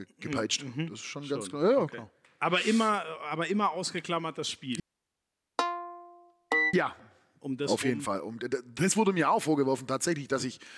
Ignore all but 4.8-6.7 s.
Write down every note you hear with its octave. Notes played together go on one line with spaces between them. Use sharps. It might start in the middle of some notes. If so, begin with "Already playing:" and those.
F4
D#3 B6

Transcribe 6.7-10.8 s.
Ja, Um das auf jeden rum- Fall. Um, das wurde mir auch vorgeworfen, tatsächlich, dass ich